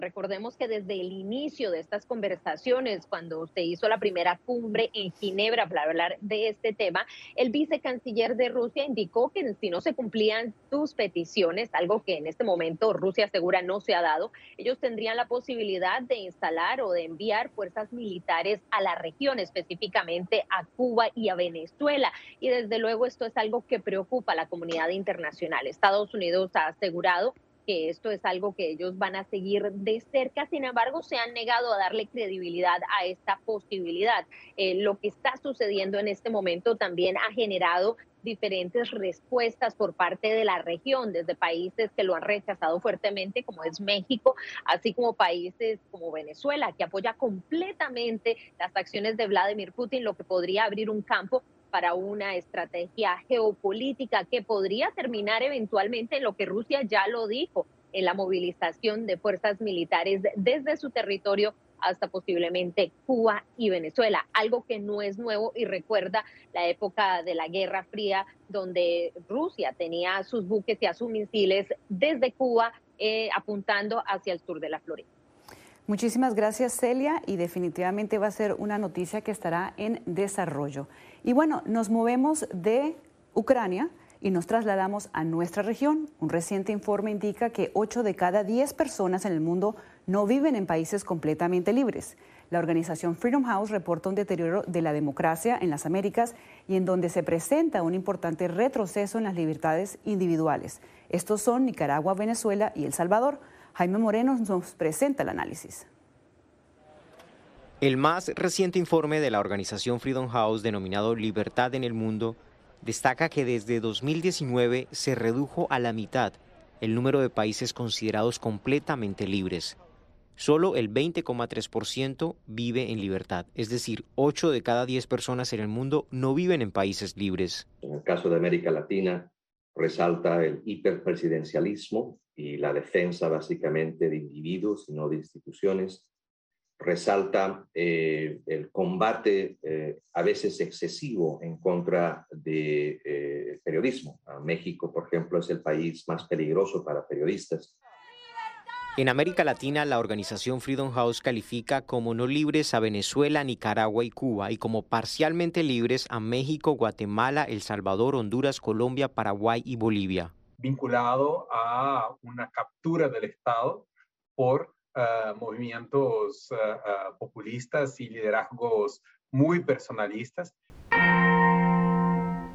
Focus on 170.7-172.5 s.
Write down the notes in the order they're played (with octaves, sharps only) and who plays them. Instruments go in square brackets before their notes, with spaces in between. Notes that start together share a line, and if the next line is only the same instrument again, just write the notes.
[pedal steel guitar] F3 C4 A#4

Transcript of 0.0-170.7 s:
Recordemos que desde el inicio de estas conversaciones, cuando se hizo la primera cumbre en Ginebra para hablar de este tema, el vicecanciller de Rusia indicó que si no se cumplían sus peticiones, algo que en este momento Rusia asegura no se ha dado, ellos tendrían la posibilidad de instalar o de enviar fuerzas militares a la región, específicamente a Cuba y a Venezuela. Y desde luego esto es algo que preocupa a la comunidad internacional. Estados Unidos ha asegurado que esto es algo que ellos van a seguir de cerca, sin embargo se han negado a darle credibilidad a esta posibilidad. Eh, lo que está sucediendo en este momento también ha generado diferentes respuestas por parte de la región, desde países que lo han rechazado fuertemente, como es México, así como países como Venezuela, que apoya completamente las acciones de Vladimir Putin, lo que podría abrir un campo para una estrategia geopolítica que podría terminar eventualmente en lo que Rusia ya lo dijo, en la movilización de fuerzas militares desde su territorio hasta posiblemente Cuba y Venezuela, algo que no es nuevo y recuerda la época de la Guerra Fría, donde Rusia tenía sus buques y a sus misiles desde Cuba eh, apuntando hacia el sur de la Florida. Muchísimas gracias Celia y definitivamente va a ser una noticia que estará en desarrollo. Y bueno, nos movemos de Ucrania y nos trasladamos a nuestra región. Un reciente informe indica que 8 de cada 10 personas en el mundo no viven en países completamente libres. La organización Freedom House reporta un deterioro de la democracia en las Américas y en donde se presenta un importante retroceso en las libertades individuales. Estos son Nicaragua, Venezuela y El Salvador. Jaime Moreno nos presenta el análisis. El más reciente informe de la organización Freedom House, denominado Libertad en el Mundo, destaca que desde 2019 se redujo a la mitad el número de países considerados completamente libres. Solo el 20,3% vive en libertad, es decir, 8 de cada 10 personas en el mundo no viven en países libres. En el caso de América Latina, resalta el hiperpresidencialismo y la defensa básicamente de individuos y no de instituciones. Resalta eh, el combate eh, a veces excesivo en contra del de, eh, periodismo. México, por ejemplo, es el país más peligroso para periodistas. En América Latina, la organización Freedom House califica como no libres a Venezuela, Nicaragua y Cuba y como parcialmente libres a México, Guatemala, El Salvador, Honduras, Colombia, Paraguay y Bolivia. Vinculado a una captura del Estado por uh, movimientos uh, uh, populistas y liderazgos muy personalistas